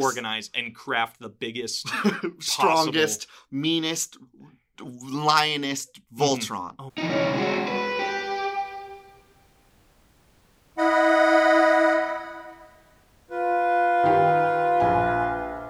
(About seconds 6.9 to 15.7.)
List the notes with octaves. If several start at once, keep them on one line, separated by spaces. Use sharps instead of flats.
E3 D#4
C2 C#4
G#3 F#4
B4
G4
E4 D#5 F#5 B5
F4 B4
D#3 G4
A#1 G#5